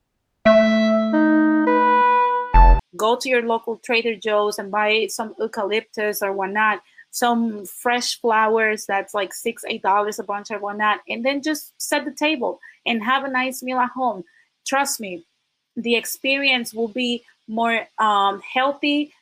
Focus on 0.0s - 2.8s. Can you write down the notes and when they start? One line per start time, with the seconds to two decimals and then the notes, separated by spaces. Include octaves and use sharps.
0.46 A3 E5
1.13 D#4
1.67 B4
2.54 F1 A5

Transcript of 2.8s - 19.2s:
go to your local Trader Joe's and buy some eucalyptus or whatnot, some fresh flowers that's like six, eight dollars a bunch or whatnot, and then just set the table and have a nice meal at home. Trust me, the experience will be more um, healthy,